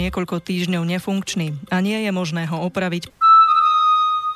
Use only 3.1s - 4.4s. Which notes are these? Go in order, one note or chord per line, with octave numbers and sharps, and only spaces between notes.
E6
D#6
E6
D#6